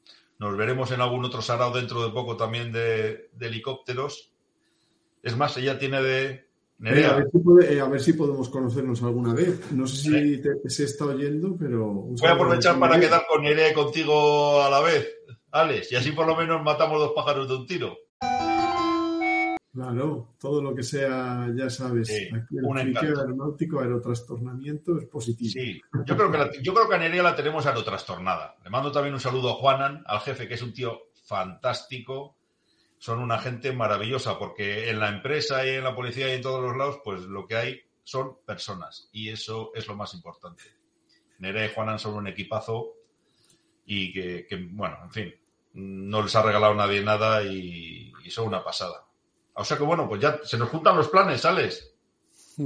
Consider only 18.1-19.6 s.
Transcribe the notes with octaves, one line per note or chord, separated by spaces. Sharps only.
B3 G5
E4
G5
F4
C6
E4
F#5